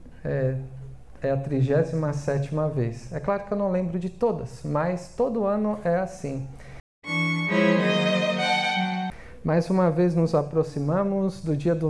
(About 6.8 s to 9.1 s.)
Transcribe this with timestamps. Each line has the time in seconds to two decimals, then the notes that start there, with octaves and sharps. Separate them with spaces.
7.04 E3 D4 C#6
7.46 F3 G#3 E4 G#4 C5 C#5
7.78 D#3 F#3 A#3 C5 D#5
8.39 F#5 G5 A5
8.75 F#3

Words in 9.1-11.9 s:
Mais uma vez nos aproximamos do dia do